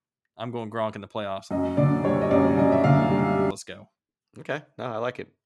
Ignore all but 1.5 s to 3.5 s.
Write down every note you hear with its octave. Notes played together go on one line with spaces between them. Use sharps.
F#2 D#5
D3 D5
G3 C#5
D#5
F#2 D5
F#2 D#5
E5
D3 F5
G3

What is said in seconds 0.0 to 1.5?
I'm going Gronk in the playoffs.